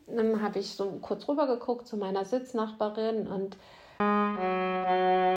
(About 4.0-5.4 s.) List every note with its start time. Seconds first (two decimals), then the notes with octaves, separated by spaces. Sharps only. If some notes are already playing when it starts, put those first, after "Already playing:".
Already playing: G#3
4.39 F#3
4.86 F#3